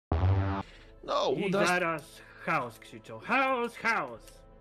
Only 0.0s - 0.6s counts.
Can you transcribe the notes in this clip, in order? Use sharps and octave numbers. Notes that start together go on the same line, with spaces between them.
E2
F#2
G2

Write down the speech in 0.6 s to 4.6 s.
No, I uda zaraz chaos krzyczą. Chaos, chaos!